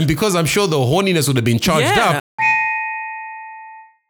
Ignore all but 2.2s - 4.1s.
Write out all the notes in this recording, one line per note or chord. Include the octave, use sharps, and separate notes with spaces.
A5 A#6 C7 C#7 D#7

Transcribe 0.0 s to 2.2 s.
And because I'm sure the horniness would have been charged Yeah.